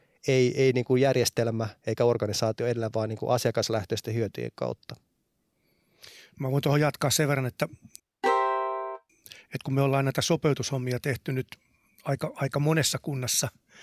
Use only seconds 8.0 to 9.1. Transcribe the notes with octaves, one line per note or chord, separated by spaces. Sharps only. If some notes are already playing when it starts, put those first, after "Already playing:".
G4 A#4 C5 E5